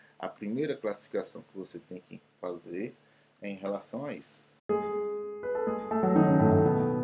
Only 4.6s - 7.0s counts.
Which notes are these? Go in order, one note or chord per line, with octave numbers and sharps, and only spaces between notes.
G#3 G#4
B4
A4
G#3 G#4
A3 A4
F#3 F#4
D#3 D#4
C#3 C#4
A2 A3
A2 A3
B2 B3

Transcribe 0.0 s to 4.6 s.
a primeira classificação que você tem que fazer em relação a isso.